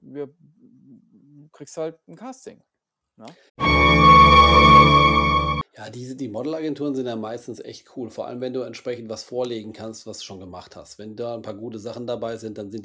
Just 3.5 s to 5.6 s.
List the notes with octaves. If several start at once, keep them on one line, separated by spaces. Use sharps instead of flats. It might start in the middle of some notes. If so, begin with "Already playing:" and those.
D2 E3 C#6 D6